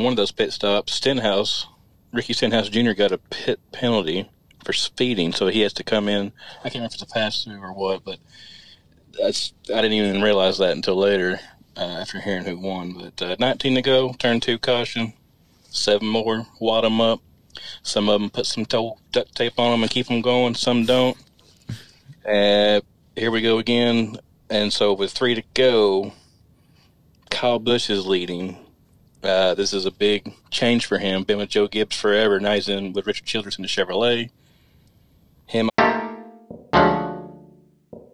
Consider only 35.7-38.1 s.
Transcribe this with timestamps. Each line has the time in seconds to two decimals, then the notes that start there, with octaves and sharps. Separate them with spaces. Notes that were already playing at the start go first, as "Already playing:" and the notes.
35.78 A3 A#3 D#4 F4 G4 A4
36.73 D2 F3 F#3 G#3 C#4 F#5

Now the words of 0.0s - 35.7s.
one of those pit stops. Stenhouse Ricky Stenhouse Jr. got a pit penalty for speeding, so he has to come in. I can't remember if it's a pass through or what, but that's I didn't even realize that until later uh, after hearing who won. But uh, 19 to go, turn two caution, seven more, wad them up. Some of them put some duct tape on them and keep them going. Some don't. Uh, here we go again. And so with three to go, Kyle Busch is leading uh, this is a big change for him. Been with Joe Gibbs forever. Now he's in with Richard Childress in the Chevrolet. Him,